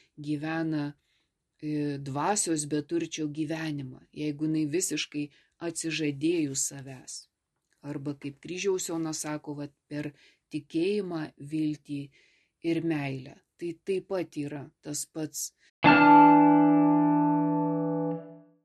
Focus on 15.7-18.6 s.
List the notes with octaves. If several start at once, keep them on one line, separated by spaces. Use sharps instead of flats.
E3 D4 A5 F6